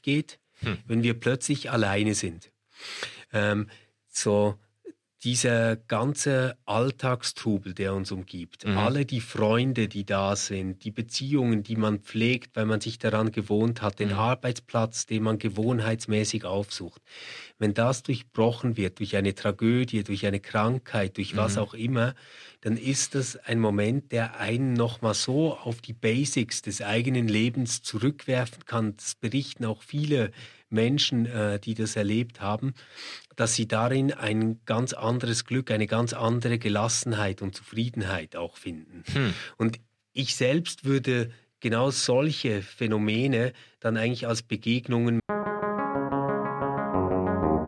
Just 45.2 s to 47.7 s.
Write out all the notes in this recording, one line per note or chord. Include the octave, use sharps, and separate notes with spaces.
G#3
G#3
G#3
C#4
C#3
C#3
G#3
C#4
C#3
G#3
F#2
F#2
G#3
D#2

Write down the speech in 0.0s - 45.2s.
geht, hm. wenn wir plötzlich alleine sind. Ähm, so dieser ganze Alltagstrubel, der uns umgibt, mhm. alle die Freunde, die da sind, die Beziehungen, die man pflegt, weil man sich daran gewohnt hat, den mhm. Arbeitsplatz, den man gewohnheitsmäßig aufsucht, wenn das durchbrochen wird durch eine Tragödie, durch eine Krankheit, durch was mhm. auch immer, dann ist das ein Moment, der einen nochmal so auf die Basics des eigenen Lebens zurückwerfen kann. Das berichten auch viele Menschen, äh, die das erlebt haben, dass sie darin ein ganz anderes Glück, eine ganz andere Gelassenheit und Zufriedenheit auch finden. Hm. Und ich selbst würde genau solche Phänomene dann eigentlich als Begegnungen